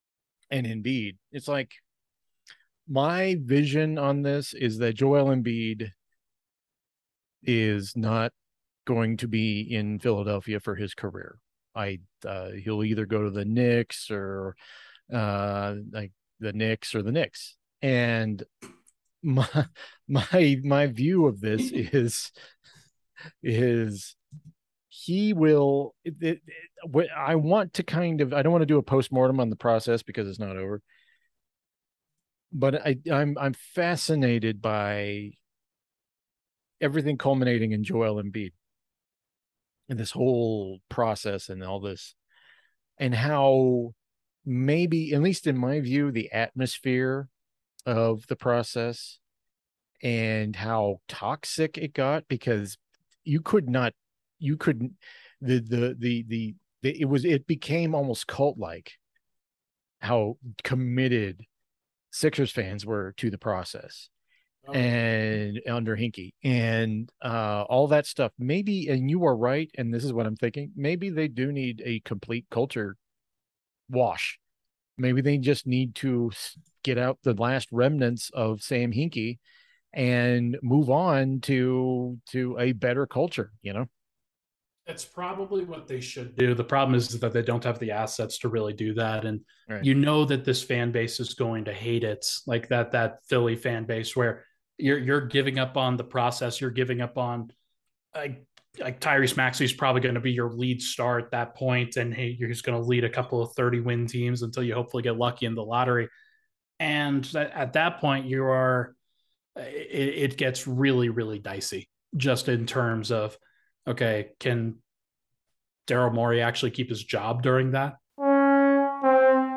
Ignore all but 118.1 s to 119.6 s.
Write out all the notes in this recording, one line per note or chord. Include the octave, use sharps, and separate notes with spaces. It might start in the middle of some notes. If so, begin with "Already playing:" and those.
C#4
C4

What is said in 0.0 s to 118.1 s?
and Embiid, it's like my vision on this is that Joel Embiid is not going to be in Philadelphia for his career. I uh, he'll either go to the Knicks or uh, like the Knicks or the Knicks. And my my my view of this is is he will it, it, it, I want to kind of I don't want to do a postmortem on the process because it's not over. But I I'm I'm fascinated by everything culminating in Joel Embiid and this whole process and all this and how maybe at least in my view the atmosphere of the process and how toxic it got because you could not you couldn't the the the the, the it was it became almost cult like how committed Sixers fans were to the process Oh. and under Hinkie and uh, all that stuff. Maybe, and you are right, and this is what I'm thinking. Maybe they do need a complete culture wash. Maybe they just need to get out the last remnants of Sam Hinkie and move on to to a better culture. You know. It's probably what they should do. The problem is that they don't have the assets to really do that, and right. you know that this fan base is going to hate it, like that that Philly fan base where you're you're giving up on the process. You're giving up on like like Tyrese Maxey is probably going to be your lead star at that point, and hey, you're just going to lead a couple of 30 win teams until you hopefully get lucky in the lottery. And at that point, you are it, it gets really really dicey just in terms of okay, can Daryl Morey actually keep his job during that?